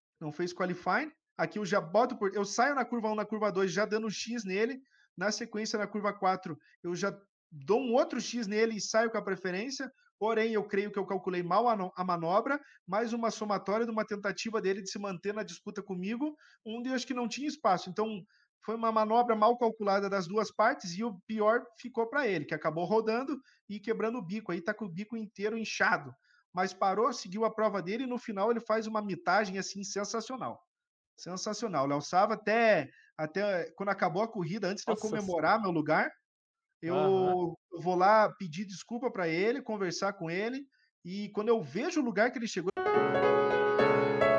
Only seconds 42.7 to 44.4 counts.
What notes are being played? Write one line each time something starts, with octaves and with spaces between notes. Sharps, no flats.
F#4
G#4
C#2 B2 G#3 C#4 F#4 A4
C#5
G#4 B4
G#4 B4
C#2 B2 G#3 C#4 A4 C#5
C#5 E5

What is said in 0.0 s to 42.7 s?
Não fez qualifying. Aqui eu já boto por. Eu saio na curva 1, na curva 2, já dando X nele. Na sequência, na curva 4, eu já dou um outro X nele e saio com a preferência. Porém, eu creio que eu calculei mal a, manobra, mais uma somatória de uma tentativa dele de se manter na disputa comigo, onde eu acho que não tinha espaço. Então, foi uma manobra mal calculada das duas partes e o pior ficou para ele, que acabou rodando e quebrando o bico. Aí tá com o bico inteiro inchado. Mas parou, seguiu a prova dele e no final ele faz uma mitagem assim sensacional. Sensacional. Léo Sava até, até quando acabou a corrida, antes Nossa, de eu comemorar meu lugar, eu, uhum. vou lá pedir desculpa para ele, conversar com ele. E quando eu vejo o lugar que ele chegou,